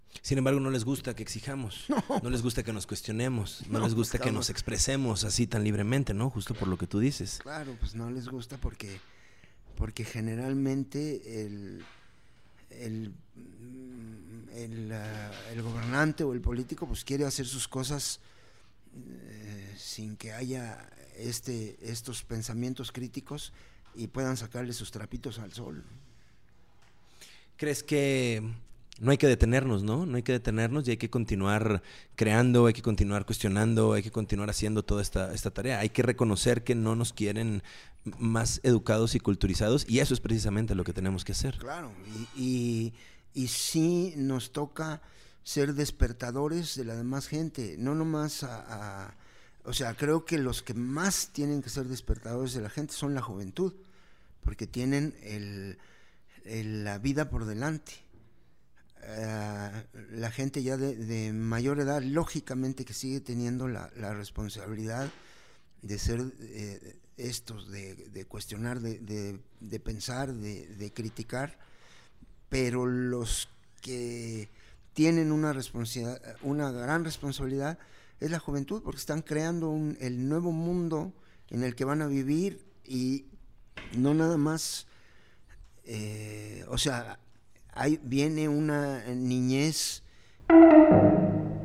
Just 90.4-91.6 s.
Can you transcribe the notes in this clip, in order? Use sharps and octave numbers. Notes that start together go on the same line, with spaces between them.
E4 E5
E5
D#4 D#5
G#2 D#3 F#3